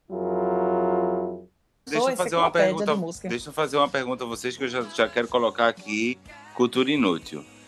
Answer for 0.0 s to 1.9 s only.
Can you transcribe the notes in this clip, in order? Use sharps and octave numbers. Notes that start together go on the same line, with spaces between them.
F2 F#3 E4 F4 G#4 A#4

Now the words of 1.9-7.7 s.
deixa eu fazer uma pergunta. Deixa eu fazer uma pergunta a vocês que eu já, já quero colocar aqui cultura inútil.